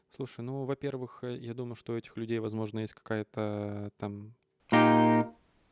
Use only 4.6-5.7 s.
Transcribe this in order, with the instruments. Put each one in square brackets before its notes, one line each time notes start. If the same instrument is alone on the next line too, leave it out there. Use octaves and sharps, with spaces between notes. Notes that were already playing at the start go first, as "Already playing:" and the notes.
[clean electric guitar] A#2 A#3 D#4 G4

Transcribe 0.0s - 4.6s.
Слушай, ну, во-первых, э, я думаю, что у этих людей, возможно, есть какая-то там